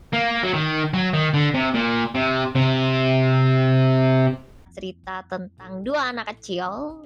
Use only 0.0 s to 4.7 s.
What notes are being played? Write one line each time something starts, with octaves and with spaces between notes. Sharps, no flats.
A#3
F#3
D#3
F#3
D#3
D3
C3
A#2
C3
C3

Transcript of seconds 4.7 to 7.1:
cerita tentang dua anak kecil